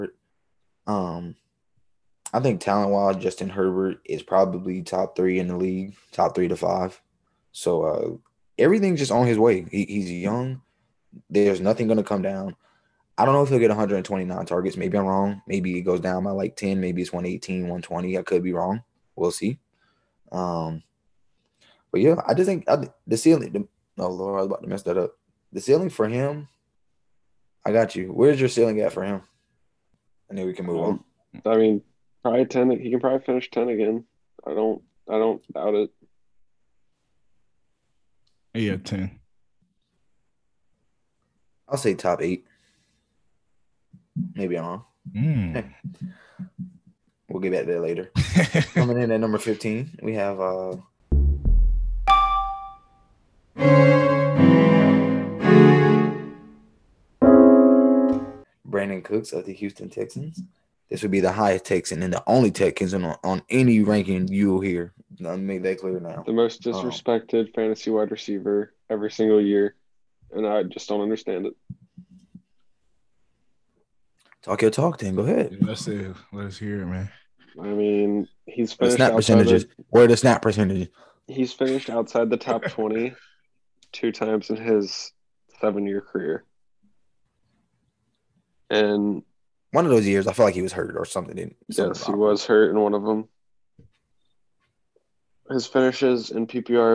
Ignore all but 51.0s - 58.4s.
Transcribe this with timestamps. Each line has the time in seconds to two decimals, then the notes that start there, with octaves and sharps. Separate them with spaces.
51.12 C#2
51.45 E1
52.08 G5 D6
53.59 D3 C#4 C5 C#5
54.36 G#2 E3 F#3 G#3 C4
55.41 D3 F3 A3 F#4 G#4
57.22 C4 C#4 E4 G#4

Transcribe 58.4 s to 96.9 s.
Brandin Cooks of the Houston Texans. This would be the highest Texan and the only Texans on, on any ranking you'll hear. Let me make that clear now. The most Oh. disrespected fantasy wide receiver every single year, and I just don't understand it. Okay, talk your talk, then. Go ahead. Let's see. Let's hear it, man. I mean, he's The snap percentages. the, Where are the snap percentages? he's finished outside the top twenty two times in his seven year career, and One of those years, I feel like he was hurt or something. Didn't, something Yes, he was hurt in one of them. His finishes in PPR